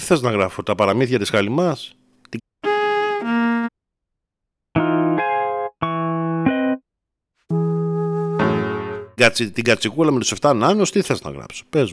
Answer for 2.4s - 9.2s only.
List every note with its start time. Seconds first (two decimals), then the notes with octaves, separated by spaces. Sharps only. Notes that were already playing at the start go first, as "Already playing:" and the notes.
2.64 G#4
3.24 A#3
4.76 E3 D#4 F4
5.18 G#4 C5 F5 G#5
5.82 E3 C#6
6.46 C4 B4 D#5
7.51 E3 G#4
8.39 F#2 A2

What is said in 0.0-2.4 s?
θες να γράφω, τα παραμύθια της Χαλιμάς, την,